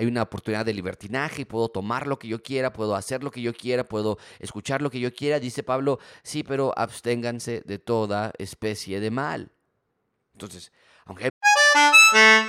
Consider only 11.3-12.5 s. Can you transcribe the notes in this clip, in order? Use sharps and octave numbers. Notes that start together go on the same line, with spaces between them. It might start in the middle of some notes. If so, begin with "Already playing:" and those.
G#5
D5
D4
E6
A3